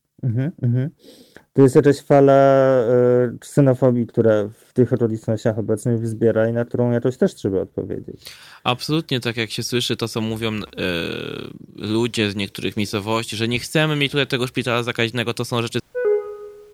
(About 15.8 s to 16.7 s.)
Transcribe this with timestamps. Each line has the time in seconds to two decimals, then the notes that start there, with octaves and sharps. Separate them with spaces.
15.94 B4
16.05 G#4